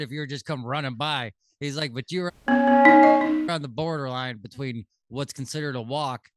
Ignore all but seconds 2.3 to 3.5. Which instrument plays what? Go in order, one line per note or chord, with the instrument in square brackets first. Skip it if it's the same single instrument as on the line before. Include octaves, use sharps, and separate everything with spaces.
[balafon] B3 [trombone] C#4
[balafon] B3
D#4
D#5
D#4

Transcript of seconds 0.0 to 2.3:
if you were just come running by. He's like, but you were